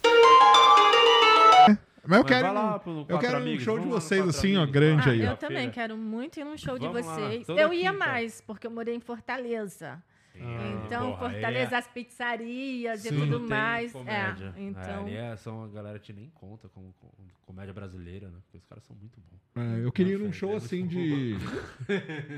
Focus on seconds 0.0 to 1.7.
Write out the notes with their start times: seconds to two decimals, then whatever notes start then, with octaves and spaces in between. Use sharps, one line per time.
0.04 A#4
0.23 C6
0.41 G#5
0.54 D6
0.77 G#4
0.93 A#4
1.06 B5
1.22 A4
1.36 E5
1.52 F#5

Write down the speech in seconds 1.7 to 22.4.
né? Mas eu Mas quero, lá eu quero um Amigos, show de lá vocês, assim, ó, grande Ah, aí, ó. eu também quero muito ir num show de Vamos lá, vocês. toda eu ia quinta. mais, porque eu morei em Fortaleza. Então, porra, Fortaleza, aí as pizzarias e Sim. tudo Não tem mais. comédia. É, então. ali é, são a galera que nem conta como com- comédia brasileira, né? Porque os caras são muito bons. É, eu queria ir num show é assim de.